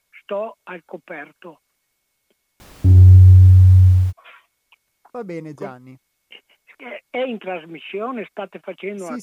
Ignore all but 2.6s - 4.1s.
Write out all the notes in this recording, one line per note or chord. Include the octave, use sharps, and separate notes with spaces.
F#2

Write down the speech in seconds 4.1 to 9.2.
Va bene, Gianni. Eh, È in trasmissione? State facendo Sì, una sì.